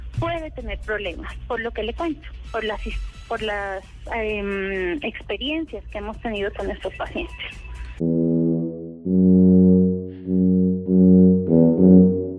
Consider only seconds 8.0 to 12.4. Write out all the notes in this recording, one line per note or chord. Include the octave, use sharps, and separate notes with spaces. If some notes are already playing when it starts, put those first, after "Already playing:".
Already playing: E2
F#2
F#2
F#2
E2
F#2